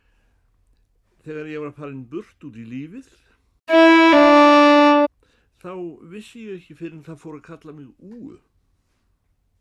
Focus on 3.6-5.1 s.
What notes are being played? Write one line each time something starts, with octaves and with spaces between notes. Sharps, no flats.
E4
D4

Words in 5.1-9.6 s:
þá vissi ég ekki fyrir en það fór að kalla mig úu.